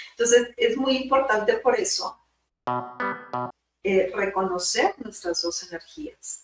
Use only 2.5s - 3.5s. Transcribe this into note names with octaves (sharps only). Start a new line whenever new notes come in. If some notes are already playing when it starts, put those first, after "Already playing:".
B2
G3 B3
B2